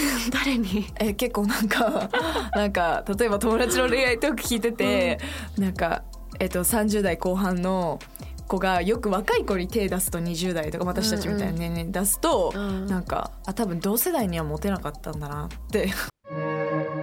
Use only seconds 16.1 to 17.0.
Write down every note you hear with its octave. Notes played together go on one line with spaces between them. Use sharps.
D#3 C#5